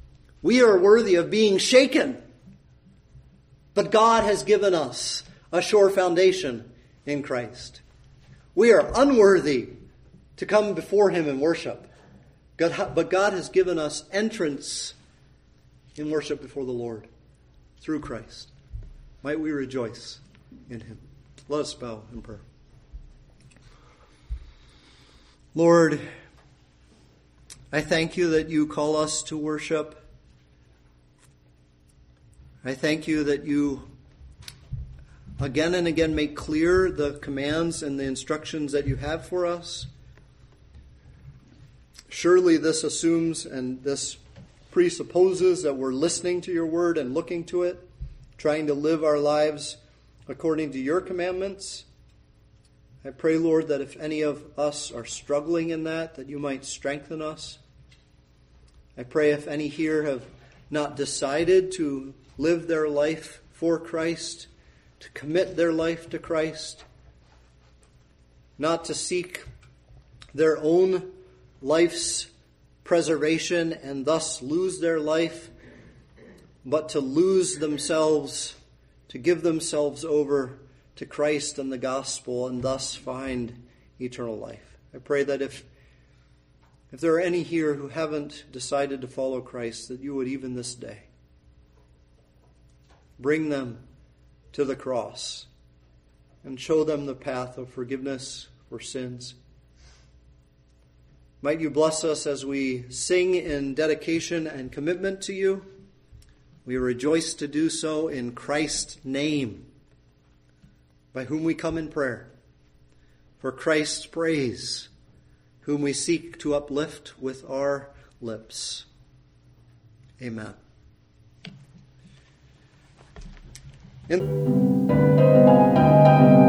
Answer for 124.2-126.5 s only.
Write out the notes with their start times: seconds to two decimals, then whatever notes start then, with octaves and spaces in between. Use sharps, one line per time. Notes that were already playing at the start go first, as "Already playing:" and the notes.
Already playing: D2 G4 B4
124.45 C3 G3 B3
124.89 D2 B4 D5
125.18 C5 D#5
125.33 C3 G3 B3
125.47 F5 G#5
125.76 D2 D#5 G5
126.05 D#5 G5
126.19 C3 G3 B3